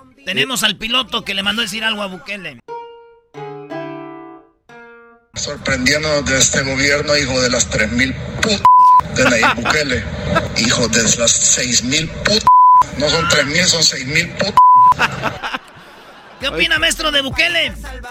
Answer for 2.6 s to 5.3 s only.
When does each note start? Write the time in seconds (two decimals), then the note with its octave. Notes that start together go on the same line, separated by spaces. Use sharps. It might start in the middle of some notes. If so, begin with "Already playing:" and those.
2.68 A#4
3.34 D3 G#4
3.70 D3 E4 G4
4.69 A#3